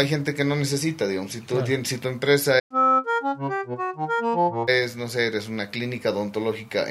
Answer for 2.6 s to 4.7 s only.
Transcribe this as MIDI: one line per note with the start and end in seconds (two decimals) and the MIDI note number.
2.73 2.98 60
3.06 3.18 70
3.23 3.32 61
3.37 3.47 49
3.49 3.61 67
3.66 3.74 47
3.78 3.90 66
3.96 4.04 51
4.09 4.19 70
4.21 4.33 58
4.33 4.47 53
4.48 4.63 46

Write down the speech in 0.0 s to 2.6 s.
hay gente que no necesita, digamos, si tú Claro. tienes, si tu empresa